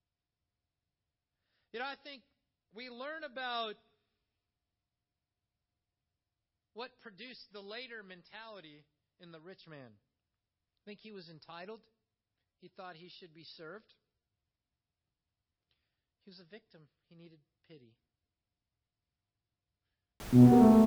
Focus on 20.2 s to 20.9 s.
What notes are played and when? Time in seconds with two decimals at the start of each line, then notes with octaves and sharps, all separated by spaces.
20.33 B2
20.42 B3
20.51 A#3
20.60 A3